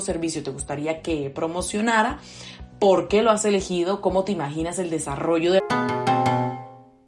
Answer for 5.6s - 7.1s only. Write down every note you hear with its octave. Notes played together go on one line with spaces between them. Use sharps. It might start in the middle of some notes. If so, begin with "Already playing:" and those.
Already playing: F4 G#4
B2 B3
B2
B2 C4
B2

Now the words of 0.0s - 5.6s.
servicio te gustaría que promocionara, por qué lo has elegido, cómo te imaginas el desarrollo de